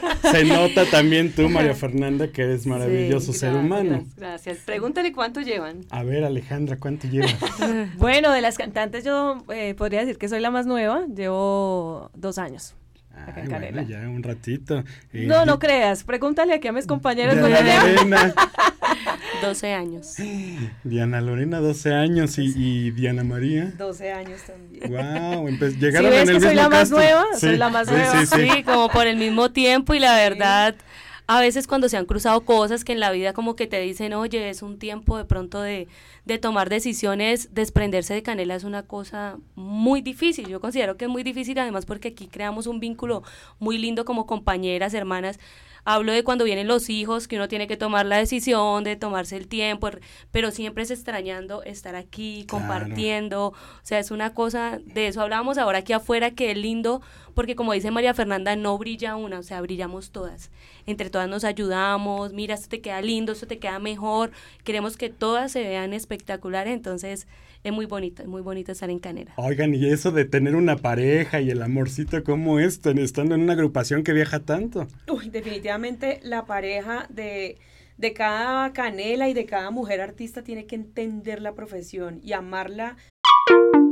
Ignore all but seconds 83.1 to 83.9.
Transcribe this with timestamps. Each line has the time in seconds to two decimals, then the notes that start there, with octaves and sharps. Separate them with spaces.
83.25 B5 C#6 D6
83.47 F4 A#4
83.74 D4